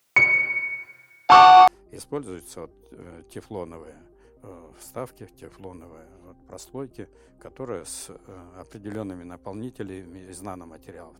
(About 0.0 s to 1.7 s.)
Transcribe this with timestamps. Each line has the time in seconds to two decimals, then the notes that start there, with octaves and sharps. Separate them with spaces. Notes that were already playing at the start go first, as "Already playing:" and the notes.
0.16 C#7
1.30 F#5 A5 C#6 D6